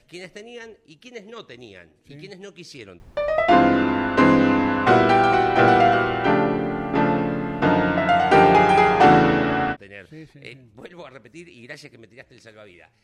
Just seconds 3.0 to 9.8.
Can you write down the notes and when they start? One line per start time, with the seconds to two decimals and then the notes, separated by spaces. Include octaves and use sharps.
3.17 D5
3.28 D#5
3.38 E5
3.48 G2 E3 G#3 C4 F4 F5
4.17 G2 E3 G#3 C4
4.87 A#2 G3 B3 E4 F#4 F#5
5.09 G4 G5
5.24 G5
5.32 F#4 F#5
5.56 A#2 G3 B3 E4 G5
5.68 F#5
5.80 F5
5.92 F#4 F#5
6.24 C#3 F3 A3 D4 G4 G5
6.94 C#3 F3 A3 D4
7.62 F#2 D3 F3 A#3 D#4
7.97 E5
8.09 F5
8.19 F#5
8.31 F#2 D3 F3 A#3 D#4 G4 G5
8.54 G#4 G#5
8.69 G5
8.77 G#4 G#5
9.00 E2 C#3 E3 A3 D4 F#4 F#5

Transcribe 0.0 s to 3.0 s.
¿Quiénes tenían y quiénes no tenían? Y quiénes no quisieron